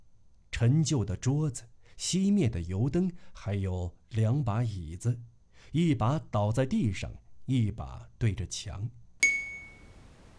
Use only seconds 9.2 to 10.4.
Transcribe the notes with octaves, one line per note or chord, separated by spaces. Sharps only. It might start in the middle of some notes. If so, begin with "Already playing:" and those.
C#7